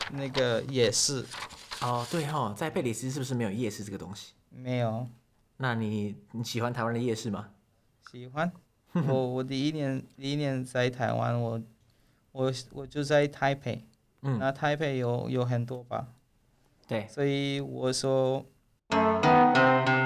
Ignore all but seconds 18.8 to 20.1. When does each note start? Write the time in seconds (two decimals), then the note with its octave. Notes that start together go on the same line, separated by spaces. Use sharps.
18.92 F#2 A3
19.23 D#3 B3
19.55 C3 C4
19.86 C3